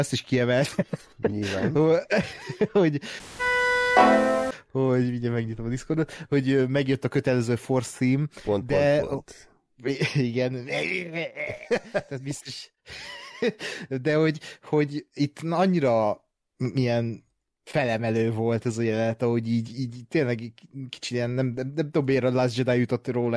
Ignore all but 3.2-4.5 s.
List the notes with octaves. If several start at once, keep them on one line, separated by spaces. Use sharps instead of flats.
B4
A3 C4 E4 F#4